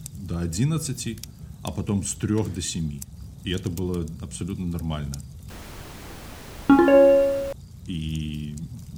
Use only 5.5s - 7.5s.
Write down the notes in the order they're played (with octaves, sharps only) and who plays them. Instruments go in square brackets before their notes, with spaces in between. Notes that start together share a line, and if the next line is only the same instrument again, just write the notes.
[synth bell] C#4
F4
C#5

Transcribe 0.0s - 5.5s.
до 11, а потом с 3 до 7. И это было абсолютно нормально.